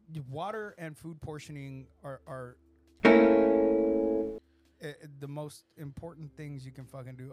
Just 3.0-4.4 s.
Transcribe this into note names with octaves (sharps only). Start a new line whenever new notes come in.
A3 A#3 C#4 E4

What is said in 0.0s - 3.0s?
water and food portioning are are